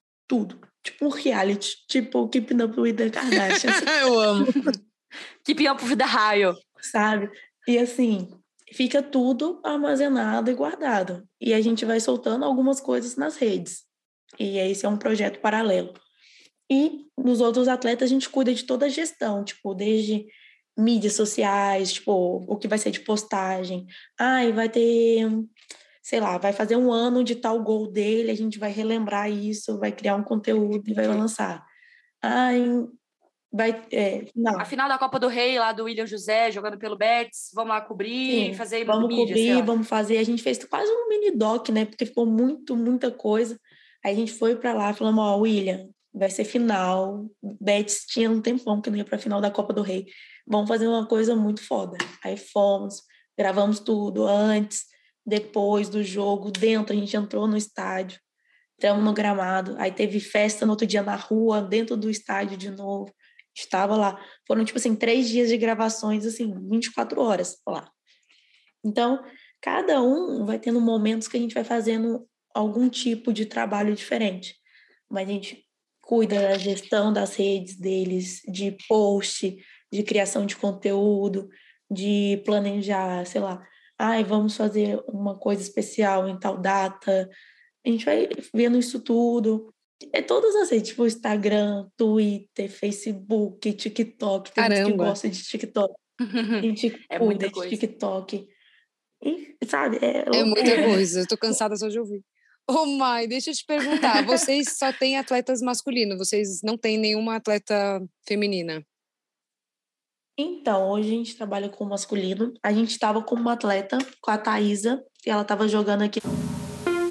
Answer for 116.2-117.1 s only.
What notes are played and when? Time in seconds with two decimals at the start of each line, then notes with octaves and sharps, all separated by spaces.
116.24 F#1 E2 G2
116.87 F4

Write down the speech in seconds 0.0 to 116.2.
Tudo. Tipo um reality, tipo Keeping Up with the Kardashians. Eu amo. Keeping Up with the Raio. Sabe? E assim, fica tudo armazenado e guardado. E a gente vai soltando algumas coisas nas redes. E esse é um projeto paralelo. E nos outros atletas a gente cuida de toda a gestão, tipo, desde mídias sociais, tipo, o que vai ser de postagem. Ai, vai ter, sei lá, vai fazer um ano de tal gol dele, a gente vai relembrar isso, vai criar um conteúdo e vai lançar. Ai, vai. É, não. A final da Copa do Rei, lá do William José, jogando pelo Betis, vamos lá cobrir, Sim, fazer Vamos mídia, cobrir, vamos fazer. A gente fez quase um mini doc, né? Porque ficou muito, muita coisa. Aí a gente foi para lá, falamos, ó, William, vai ser final. Betis tinha um tempão que não ia para a final da Copa do Rei. Vamos fazer uma coisa muito foda. Aí fomos, gravamos tudo antes, depois do jogo, dentro, a gente entrou no estádio, entramos no gramado, aí teve festa no outro dia na rua, dentro do estádio de novo. Estava lá. Foram, tipo assim, três dias de gravações, assim, 24 horas lá. Então, cada um vai tendo momentos que a gente vai fazendo algum tipo de trabalho diferente. Mas a gente cuida da gestão das redes deles, de post, de criação de conteúdo, de planejar, sei lá, ai, vamos fazer uma coisa especial em tal data. A gente vai vendo isso tudo. É todas as redes, tipo Instagram, Twitter, Facebook, TikTok. Tem gente que Caramba. gosta de TikTok. A gente É cuida de coisa. TikTok. E, sabe, é, É muita coisa. Eu tô cansada só de ouvir. Ô, Mai, deixa eu te perguntar. Vocês só têm atletas masculinos, vocês não têm nenhuma atleta feminina. Então, hoje a gente trabalha com o masculino. A gente estava com uma atleta, com a Thaisa, que ela estava jogando aqui.